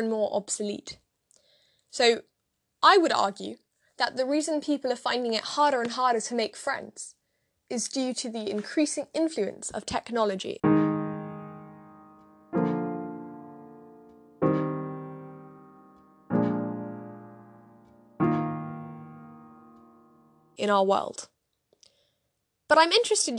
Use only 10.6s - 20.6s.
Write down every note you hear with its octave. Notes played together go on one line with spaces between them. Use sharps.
D#3 G#3 D#4
D3 F3 A#3 F4
D#3 G3 C4
A#2 F3 G#3 D4
D#3 A#3 F4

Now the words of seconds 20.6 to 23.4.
in our world. But I'm interested,